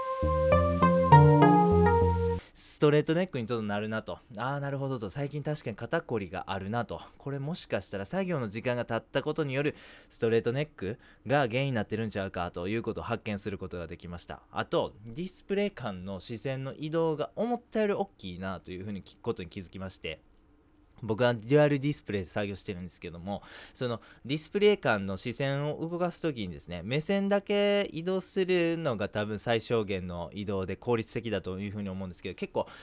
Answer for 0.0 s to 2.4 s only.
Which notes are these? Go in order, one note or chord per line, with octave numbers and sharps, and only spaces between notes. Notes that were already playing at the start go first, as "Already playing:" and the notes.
Already playing: C5
D#2
F2 D5
F2 C5
D3 A#4
F3 G#4
F2
A#4
F2